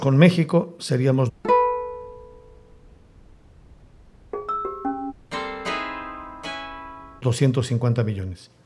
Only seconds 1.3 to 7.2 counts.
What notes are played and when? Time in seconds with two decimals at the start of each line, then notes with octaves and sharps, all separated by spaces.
1.45 A4 B4
4.33 G#4
4.49 E6
4.65 G4
4.85 C#4
5.31 G3 A#3 C4 A4 C5
5.65 C4 D#4 E4 G#4 B4 C5
6.43 C#4 E4 B4 G#5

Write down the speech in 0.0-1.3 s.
con México, seríamos